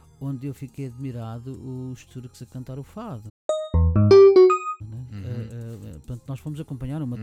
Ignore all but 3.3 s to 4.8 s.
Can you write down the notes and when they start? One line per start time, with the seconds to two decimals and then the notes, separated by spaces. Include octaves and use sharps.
3.49 D#5
3.74 E2
3.96 G#2
4.11 G4
4.36 F#4
4.50 D#6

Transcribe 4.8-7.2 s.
Né? Uhum. Uh, uh, portanto, nós fomos acompanhar uma uhum.